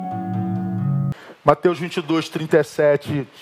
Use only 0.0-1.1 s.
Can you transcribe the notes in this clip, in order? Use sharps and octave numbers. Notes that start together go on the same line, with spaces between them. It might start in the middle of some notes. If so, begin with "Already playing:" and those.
Already playing: F#3 C#4
A2
A2
A2
C#3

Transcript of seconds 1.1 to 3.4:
Mateus 22, 37